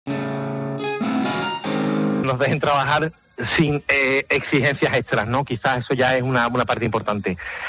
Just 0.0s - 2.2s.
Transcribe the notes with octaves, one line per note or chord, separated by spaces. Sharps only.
C#3 A3
G#4 G#5
A3 B3 C4 E4
C#2 F#4 D#5 F5 G#5 B5
A#5
D#3 G#3 C4 C#4 G4